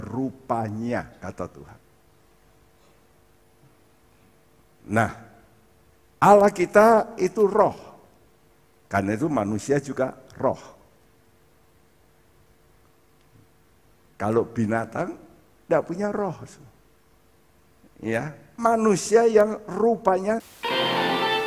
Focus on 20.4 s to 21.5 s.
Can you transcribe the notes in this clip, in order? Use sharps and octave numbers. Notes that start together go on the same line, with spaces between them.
A#4
C3 F3 C5
A#4
A4
G4
A4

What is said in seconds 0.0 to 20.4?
rupanya, kata Tuhan. Nah, Allah kita itu roh. Karena itu manusia juga roh. Kalau binatang tidak punya roh. Ya, manusia yang rupanya